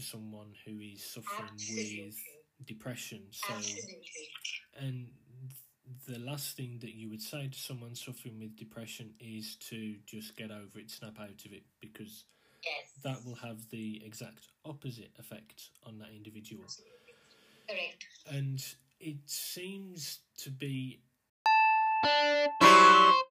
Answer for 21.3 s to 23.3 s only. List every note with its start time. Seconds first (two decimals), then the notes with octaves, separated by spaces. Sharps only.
21.46 A5
22.04 D4
22.61 F#3 G3 E4 C5 C#6